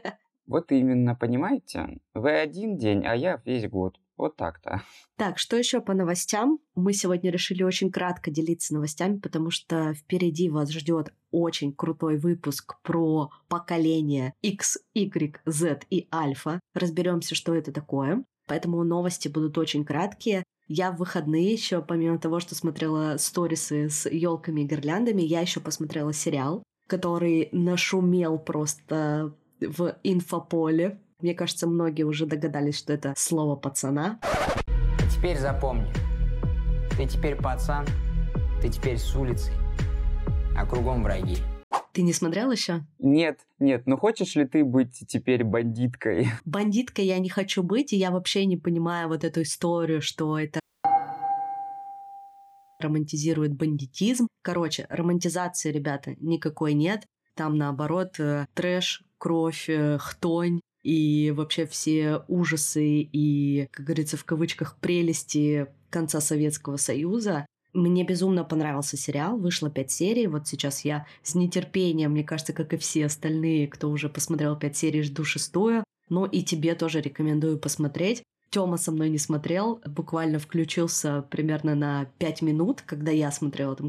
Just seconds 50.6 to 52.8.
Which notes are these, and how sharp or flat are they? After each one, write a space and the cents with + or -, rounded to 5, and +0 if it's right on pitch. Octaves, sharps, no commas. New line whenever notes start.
G5 +20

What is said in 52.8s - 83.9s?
романтизирует бандитизм. Короче, романтизации, ребята, никакой нет. Там, наоборот, э, трэш, кровь, э, хтонь, и вообще все ужасы и, как говорится, в кавычках, прелести конца Советского Союза. Мне безумно понравился сериал, вышло пять серий, вот сейчас я с нетерпением, мне кажется, как и все остальные, кто уже посмотрел пять серий, жду шестую, но и тебе тоже рекомендую посмотреть. Тёма со мной не смотрел, буквально включился примерно на пять минут, когда я смотрела там